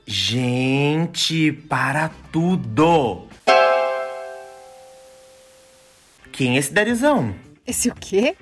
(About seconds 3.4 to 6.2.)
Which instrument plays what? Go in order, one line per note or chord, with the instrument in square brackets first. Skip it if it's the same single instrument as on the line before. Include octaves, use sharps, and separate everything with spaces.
[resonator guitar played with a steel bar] G4 C5 E5 F#5 G#5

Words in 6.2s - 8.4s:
Quem é esse Derizão? Esse o quê?